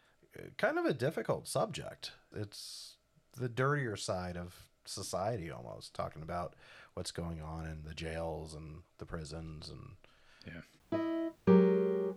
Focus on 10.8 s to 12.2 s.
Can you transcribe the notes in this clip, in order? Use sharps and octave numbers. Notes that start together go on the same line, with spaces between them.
E4 D#5
F#3 G#3 G4 A#4